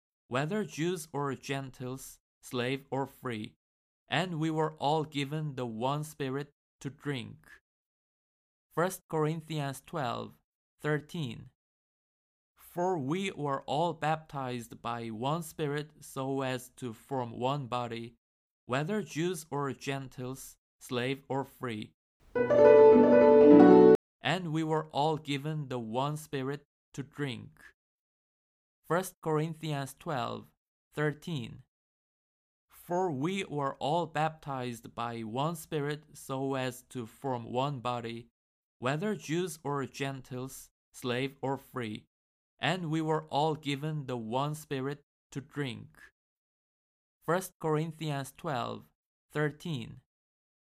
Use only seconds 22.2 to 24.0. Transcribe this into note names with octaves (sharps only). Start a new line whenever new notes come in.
B2 B3 B4
D5
A4
B4
A4
B2 A3 A4
D5
B4
A4
D4
B2 F#3 B3 E4
F#4
A4